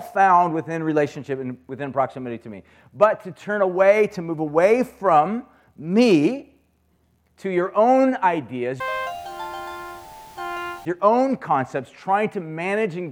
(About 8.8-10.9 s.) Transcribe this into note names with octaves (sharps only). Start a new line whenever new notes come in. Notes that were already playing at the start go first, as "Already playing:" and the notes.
Already playing: C5 G5
D#5
F5
F4 G5
A5
G5
A5
F4 G5
F5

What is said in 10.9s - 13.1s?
your own concepts, trying to manage and